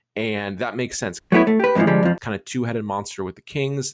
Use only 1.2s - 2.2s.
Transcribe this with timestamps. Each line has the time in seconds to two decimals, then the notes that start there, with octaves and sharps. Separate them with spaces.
1.32 F#3 A3 B3 E4 C#5
1.47 A3
1.60 G4 B4
1.75 F2 G#2 B2 E3 F3
1.87 D3 F3 G3 G#3
2.03 F2 F3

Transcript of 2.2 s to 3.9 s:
Kind of two headed monster with the Kings.